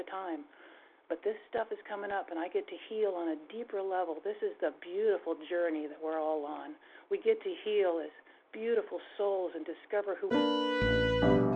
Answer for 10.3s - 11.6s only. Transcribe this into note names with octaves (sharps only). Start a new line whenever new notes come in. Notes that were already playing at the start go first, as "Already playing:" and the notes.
A#3 D4 B4
A1
A#1 B2 G3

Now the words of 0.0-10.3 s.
time. But this stuff is coming up, and I get to heal on a deeper level. This is the beautiful journey that we're all on. We get to heal as beautiful souls and discover who